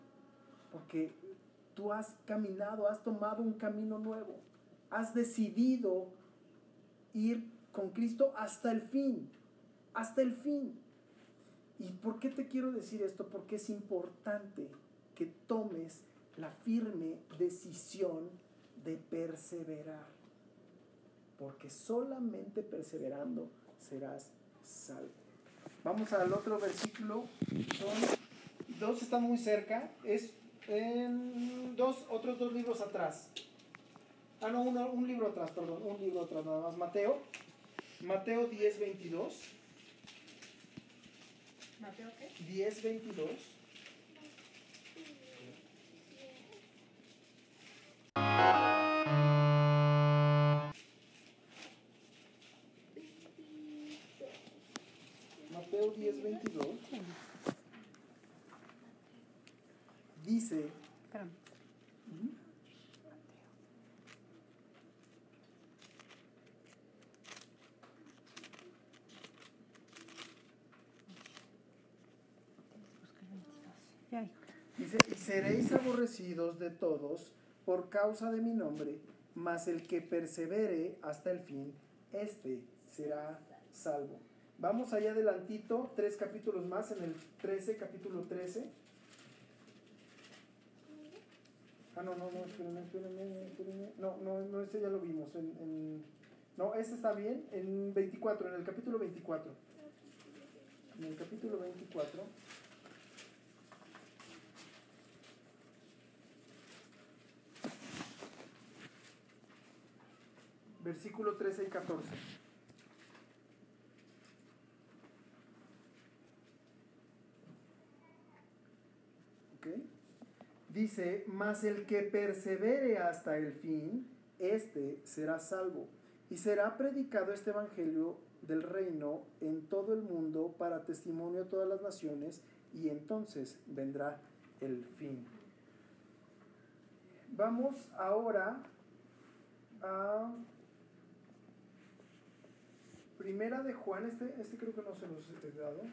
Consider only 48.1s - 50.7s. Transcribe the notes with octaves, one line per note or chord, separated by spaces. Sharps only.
G#2 C#4 F4 D#6
F#4 A#4 C5 E5 F#5 G#5
D#4 D#6
D3